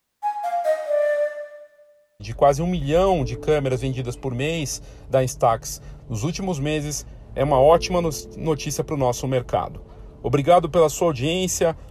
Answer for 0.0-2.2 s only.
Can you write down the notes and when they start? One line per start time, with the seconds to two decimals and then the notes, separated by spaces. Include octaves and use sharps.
0.23 G#5
0.44 F5
0.65 D#5
0.86 D5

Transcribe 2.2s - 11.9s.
de quase um milhão de câmeras vendidas por mês da Instax nos últimos meses é uma ótima notícia para o nosso mercado. Obrigado pela sua audiência